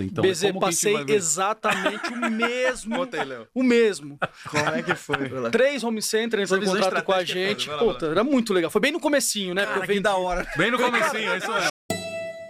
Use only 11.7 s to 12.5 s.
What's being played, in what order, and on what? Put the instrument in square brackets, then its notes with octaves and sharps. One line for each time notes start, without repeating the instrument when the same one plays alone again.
[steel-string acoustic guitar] E5